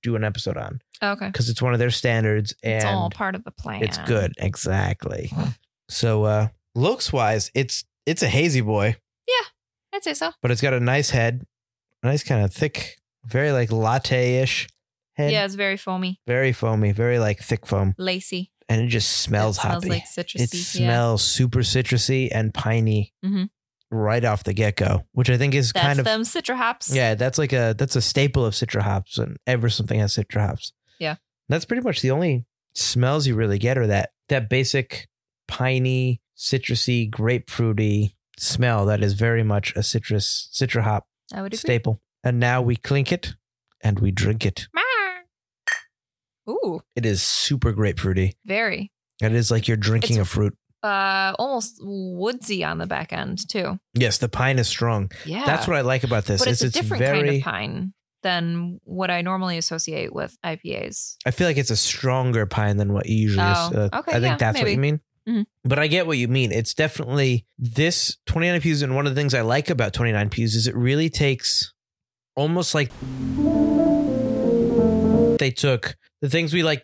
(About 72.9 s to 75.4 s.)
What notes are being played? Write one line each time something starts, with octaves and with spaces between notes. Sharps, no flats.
C3
F1
A#2 D4
E4
A3 D4
E4
F3 D4
E4
C2 D4
A#2 C4
A3
C4
F3 A#3
C2
A#3
F2 A3
G3
A3
D3 A#3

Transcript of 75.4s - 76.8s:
they took the things we like